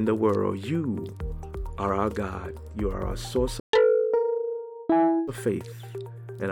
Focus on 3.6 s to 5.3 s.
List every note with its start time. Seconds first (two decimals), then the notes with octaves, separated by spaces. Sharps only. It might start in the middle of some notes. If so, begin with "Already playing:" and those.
3.73 A4 B4
4.14 A#4
4.89 E4 G#5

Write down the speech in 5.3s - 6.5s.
of faith and